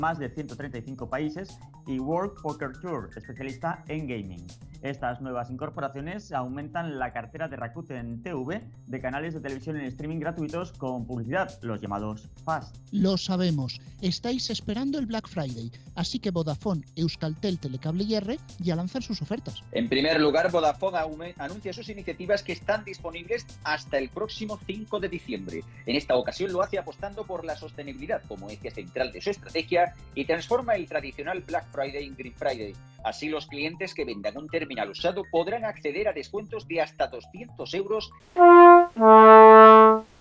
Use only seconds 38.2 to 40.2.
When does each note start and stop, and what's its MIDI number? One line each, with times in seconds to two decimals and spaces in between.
38.39 38.78 65
38.99 39.93 57